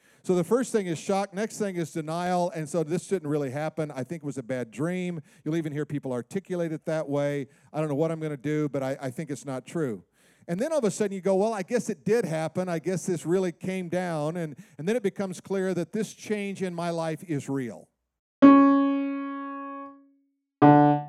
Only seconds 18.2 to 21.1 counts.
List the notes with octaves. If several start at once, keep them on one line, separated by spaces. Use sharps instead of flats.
C#4
D3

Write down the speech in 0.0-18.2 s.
So the first thing is shock. Next thing is denial. And so this didn't really happen. I think it was a bad dream. You'll even hear people articulate it that way. I don't know what I'm going to do, but I, I think it's not true. And then all of a sudden you go, well, I guess it did happen. I guess this really came down. And, and then it becomes clear that this change in my life is real.